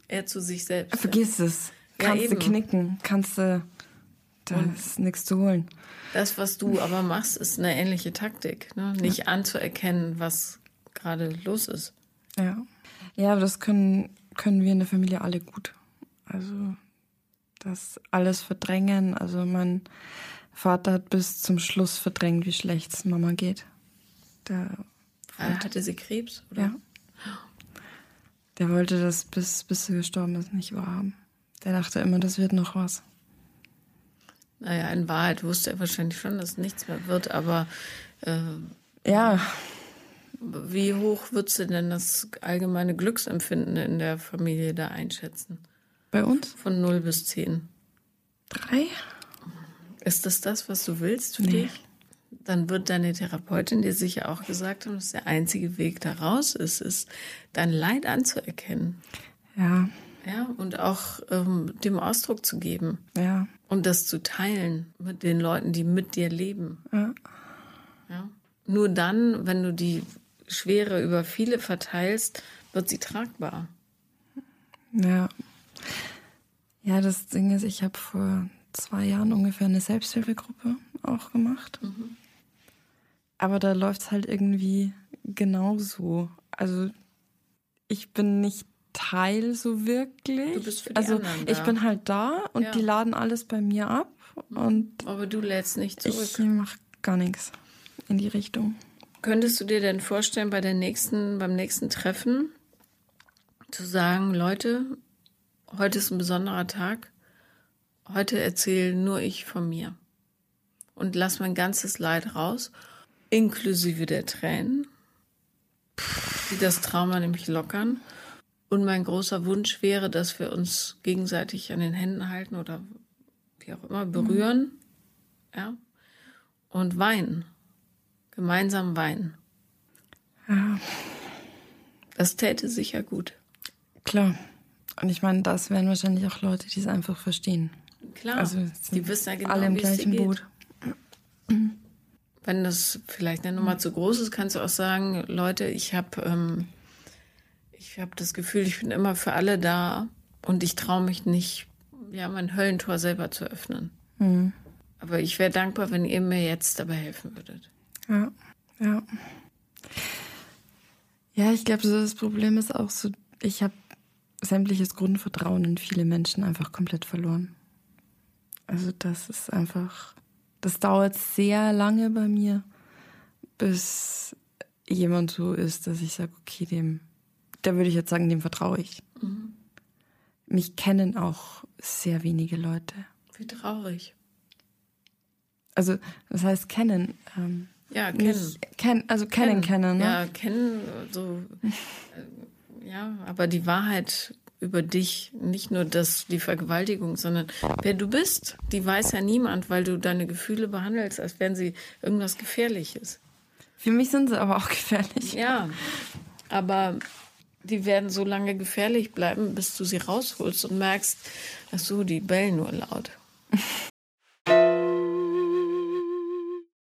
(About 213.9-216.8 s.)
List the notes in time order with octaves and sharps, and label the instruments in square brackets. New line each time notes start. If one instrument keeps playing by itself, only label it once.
[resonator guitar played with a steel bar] F3 B4 E5 [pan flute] F4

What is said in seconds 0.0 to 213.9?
Er zu sich selbst. Vergiss ja. es. Kannst ja, du knicken, kannst du, da und ist nichts zu holen. Das, was du aber machst, ist eine ähnliche Taktik, ne? Nicht ja. anzuerkennen, was gerade los ist. Ja. Ja, aber das können, können wir in der Familie alle gut. Also, das alles verdrängen. Also, mein Vater hat bis zum Schluss verdrängt, wie schlecht es Mama geht. Der ah, hatte sie Krebs, oder? Ja. Der wollte das, bis, bis sie gestorben ist, nicht wahrhaben. Der dachte immer, das wird noch was. Naja, in Wahrheit wusste er wahrscheinlich schon, dass nichts mehr wird, aber äh, ja. Wie hoch würdest du denn das allgemeine Glücksempfinden in der Familie da einschätzen? Bei uns? Von 0 bis 10. Drei? Ist das das, was du willst für nee. dich? Dann wird deine Therapeutin dir sicher auch gesagt haben, dass der einzige Weg daraus ist, ist, dein Leid anzuerkennen. Ja. Ja, und auch ähm, dem Ausdruck zu geben. Ja. Und das zu teilen mit den Leuten, die mit dir leben. Ja. ja. Nur dann, wenn du die Schwere über viele verteilst, wird sie tragbar. Ja. Ja, das Ding ist, ich habe vor zwei Jahren ungefähr eine Selbsthilfegruppe auch gemacht. Mhm. Aber da läuft es halt irgendwie genauso. Also ich bin nicht Teil so wirklich. Du bist für die also anderen da. ich bin halt da und ja. die laden alles bei mir ab mhm. und aber du lädst nicht zurück. Ich mach gar nichts in die Richtung. Könntest du dir denn vorstellen, bei der nächsten, beim nächsten Treffen zu sagen, Leute, heute ist ein besonderer Tag. Heute erzähle nur ich von mir. Und lass mein ganzes Leid raus, inklusive der Tränen, die das Trauma nämlich lockern. Und mein großer Wunsch wäre, dass wir uns gegenseitig an den Händen halten oder wie auch immer berühren, mhm. ja, und weinen. Gemeinsam weinen. Ja. Das täte sicher gut. Klar. Und ich meine, das wären wahrscheinlich auch Leute, die es einfach verstehen. Klar. Also die wissen ja genau, alle im gleichen Boot. Wenn das vielleicht eine Nummer zu groß ist, kannst du auch sagen, Leute, ich habe ähm, ich habe das Gefühl, ich bin immer für alle da und ich traue mich nicht, ja, mein Höllentor selber zu öffnen. Mhm. Aber ich wäre dankbar, wenn ihr mir jetzt dabei helfen würdet. Ja, ja. Ja, ich glaube, so das Problem ist auch so, ich habe sämtliches Grundvertrauen in viele Menschen einfach komplett verloren. Also das ist einfach, das dauert sehr lange bei mir, bis jemand so ist, dass ich sage, okay, dem, da würde ich jetzt sagen, dem vertraue ich. Mhm. Mich kennen auch sehr wenige Leute. Wie traurig. Also, das heißt kennen. Ähm, ja, kennen. Ken, also kennen, kennen, kennen. Ne? Ja, kennen, so. Äh, ja, aber die Wahrheit über dich, nicht nur das, die Vergewaltigung, sondern wer du bist, die weiß ja niemand, weil du deine Gefühle behandelst, als wären sie irgendwas Gefährliches. Für mich sind sie aber auch gefährlich. Ja, aber die werden so lange gefährlich bleiben, bis du sie rausholst und merkst, ach so, die bellen nur laut.